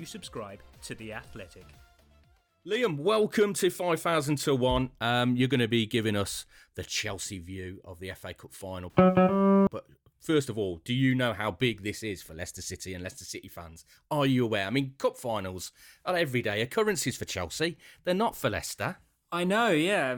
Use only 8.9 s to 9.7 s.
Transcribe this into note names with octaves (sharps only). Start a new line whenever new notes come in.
F#3
F#3
G3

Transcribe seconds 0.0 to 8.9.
subscribe to The Athletic. Liam, welcome to 5000 to 1. Um, you're going to be giving us the Chelsea view of the FA Cup final.